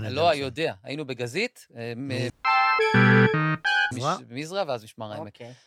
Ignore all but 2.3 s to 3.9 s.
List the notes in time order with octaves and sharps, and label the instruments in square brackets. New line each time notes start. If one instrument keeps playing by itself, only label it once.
[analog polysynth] G5 A5 [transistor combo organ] C6 E6
[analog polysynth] A4 G#6 D7
[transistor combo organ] B2 G3
D#3
[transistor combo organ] G5 [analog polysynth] G#5 F#6